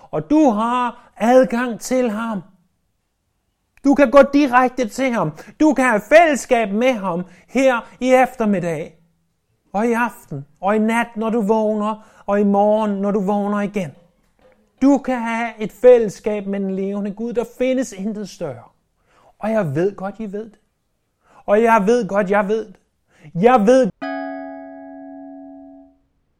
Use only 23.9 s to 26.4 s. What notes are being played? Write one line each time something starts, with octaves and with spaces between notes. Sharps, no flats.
C#4 E5 F#5 G#6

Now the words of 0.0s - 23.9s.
og du har adgang til ham. Du kan gå direkte til ham. Du kan have fællesskab med ham her i eftermiddag, og i aften, og i nat, når du vågner, og i morgen, når du vågner igen. Du kan have et fællesskab med den levende Gud. Der findes intet større. Og jeg ved godt, I ved det. Og jeg ved godt, jeg ved det. Jeg ved